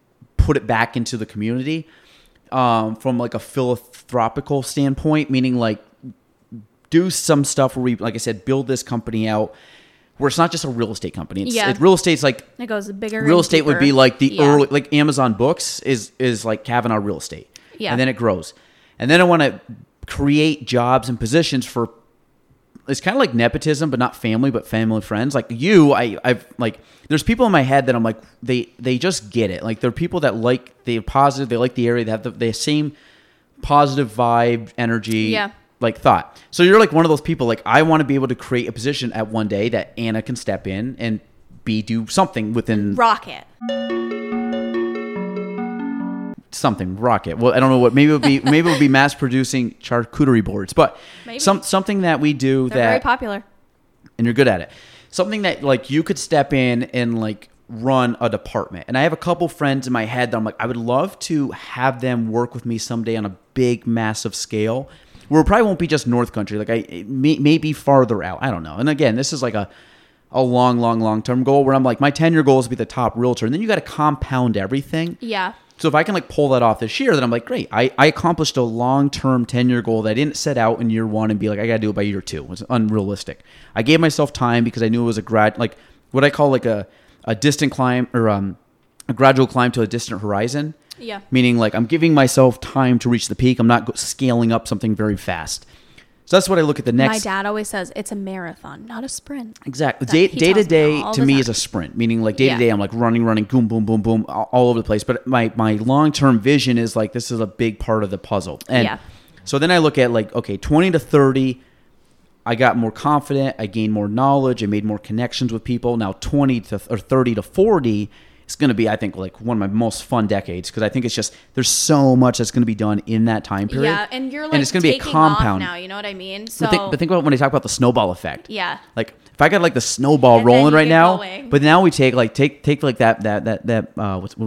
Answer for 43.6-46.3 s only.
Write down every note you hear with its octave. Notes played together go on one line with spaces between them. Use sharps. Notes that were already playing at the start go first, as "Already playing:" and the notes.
Already playing: A#3
C#5
F4
G#4
A#3
C#5
F4
G#4
F#3
G#4
A#3
C#4
F#3